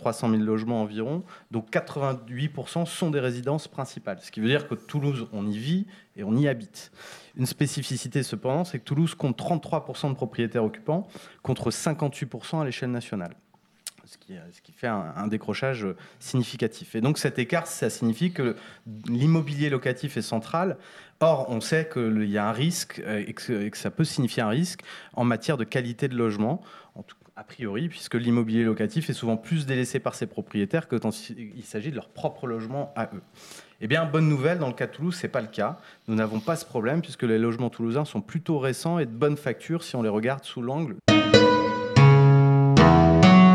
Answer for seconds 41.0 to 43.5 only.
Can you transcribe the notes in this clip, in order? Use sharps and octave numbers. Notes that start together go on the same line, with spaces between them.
D#4
B4
C#3
E2
F#3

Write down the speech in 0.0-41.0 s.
300 000 logements environ, donc 88% sont des résidences principales. Ce qui veut dire que Toulouse, on y vit et on y habite. Une spécificité cependant, c'est que Toulouse compte 33% de propriétaires occupants contre 58% à l'échelle nationale. Ce qui, ce qui, fait un, décrochage significatif. Et donc cet écart, ça signifie que l'immobilier locatif est central. Or, on sait qu'il y a un risque et que, et que, ça peut signifier un risque en matière de qualité de logement. En tout, a priori, puisque l'immobilier locatif est souvent plus délaissé par ses propriétaires que quand il s'agit de leur propre logement à eux. Eh bien, bonne nouvelle, dans le cas de Toulouse, ce n'est pas le cas. Nous n'avons pas ce problème puisque les logements toulousains sont plutôt récents et de bonne facture si on les regarde sous l'angle